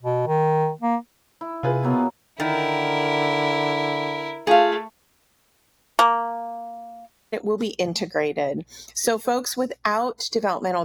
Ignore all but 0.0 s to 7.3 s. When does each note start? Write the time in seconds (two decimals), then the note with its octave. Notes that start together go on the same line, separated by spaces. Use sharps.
0.03 B2
0.27 D#3
0.81 A#3
1.41 E4
1.63 C3 F4 G#4 B4
1.83 B2 F#3 A#3 B3
2.40 D3 D#3 E4 A#4
4.47 A3 F4 G#4 F5
5.99 A#3